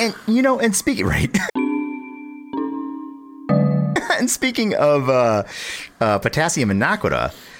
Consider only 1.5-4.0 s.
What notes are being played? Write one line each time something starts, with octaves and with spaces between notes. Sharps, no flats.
C4 D4 D7
C#4 D#4
D3 F#3 G#3 D5 D#6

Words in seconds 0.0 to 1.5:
And you know, and speaking right,